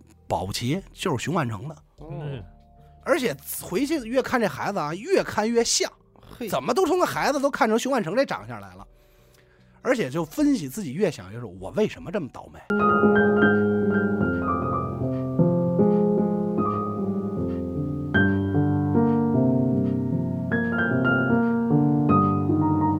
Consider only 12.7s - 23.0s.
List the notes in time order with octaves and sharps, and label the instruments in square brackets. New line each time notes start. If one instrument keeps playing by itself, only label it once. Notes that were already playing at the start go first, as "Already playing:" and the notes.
Already playing: [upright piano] G#3 F6
D#6
F6
G#3
G6
F6
G#2 G6
G3
F6
G6
F2 F6
D#6
D6
C3 D#6
D6
C3
F3
G#3
G#3
G#2 D#6
D6
D#6
G3
F2
D3
G2 G6
D3
A#3
C3
G2
F3
A#3 G#6
F6
G6
C3
F6
A#3
D3
G2 D#6
D#3
A#5
A#5